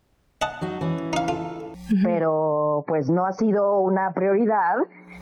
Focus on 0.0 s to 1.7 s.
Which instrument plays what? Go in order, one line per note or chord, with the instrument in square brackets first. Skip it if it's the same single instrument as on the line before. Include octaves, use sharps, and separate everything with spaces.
[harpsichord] D#5 F#5 A5
[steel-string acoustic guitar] F#3 D#4 F#4
E3 C#4
[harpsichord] D#4 F5
[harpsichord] F4 [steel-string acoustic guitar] A4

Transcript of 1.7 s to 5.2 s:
Pero pues no ha sido una prioridad.